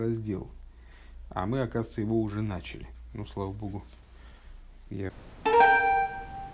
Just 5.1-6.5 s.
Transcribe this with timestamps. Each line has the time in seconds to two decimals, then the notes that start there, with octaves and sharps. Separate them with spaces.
5.46 A4
5.53 A#4
5.60 G5